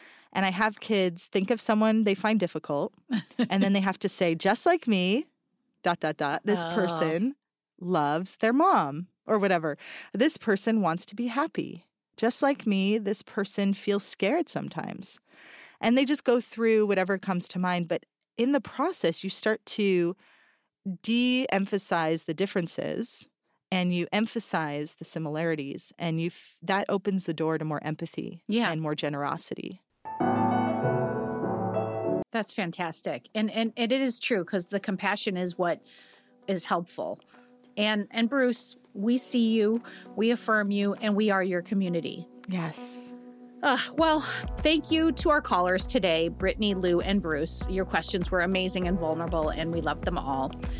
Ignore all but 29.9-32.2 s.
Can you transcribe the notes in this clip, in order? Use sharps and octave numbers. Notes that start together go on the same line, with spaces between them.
A5
A1 A2 F#3 B3 F#5
A5
F#5
E5
E1 E2 B2 A3 B4
A1 A2 F#3 A3
E5
D3 F#3 A3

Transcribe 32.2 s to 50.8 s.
That's fantastic. And and, and it is true because the compassion is what is helpful. And and Bruce, we see you, we affirm you, and we are your community. Yes. Uh, well, thank you to our callers today, Brittany, Lou, and Bruce. Your questions were amazing and vulnerable, and we love them all.